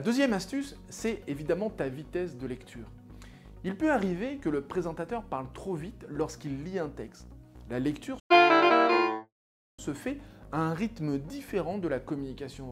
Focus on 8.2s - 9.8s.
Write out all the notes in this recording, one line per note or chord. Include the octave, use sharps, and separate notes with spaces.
D3 F4
G3 E4
F4
A#3 E4
A2 F4